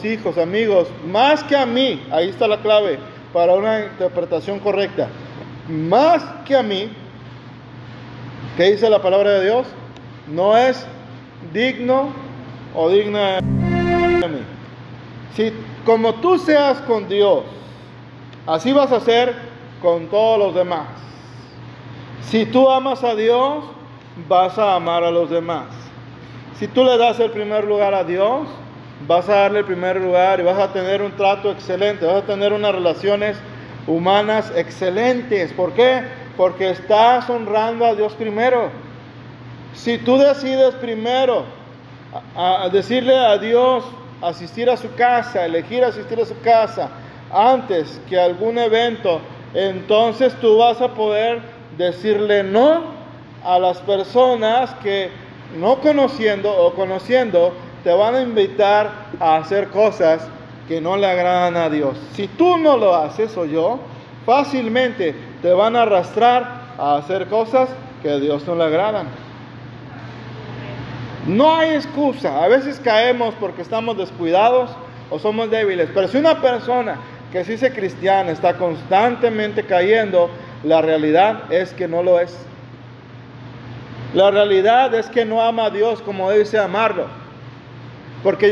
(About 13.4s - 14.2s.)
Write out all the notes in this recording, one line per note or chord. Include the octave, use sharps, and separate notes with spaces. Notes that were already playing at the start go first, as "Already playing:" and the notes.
Already playing: F2 C3 G3
F4 F5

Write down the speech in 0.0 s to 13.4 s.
hijos, amigos, más que a mí, ahí está la clave para una interpretación correcta, más que a mí, ¿qué dice la palabra de Dios? No es digno o digna